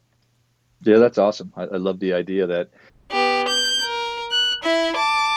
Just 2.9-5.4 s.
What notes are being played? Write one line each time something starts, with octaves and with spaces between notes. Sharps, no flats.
B3 G4
G6
A#4
F#6
E4 E5
A5 D6